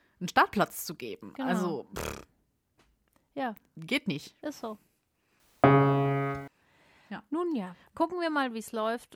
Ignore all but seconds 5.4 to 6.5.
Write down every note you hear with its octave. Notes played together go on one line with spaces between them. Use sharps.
C#3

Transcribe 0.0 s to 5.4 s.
einen Startplatz zu geben? Genau. Also, pff, ja. Geht nicht. Ist so.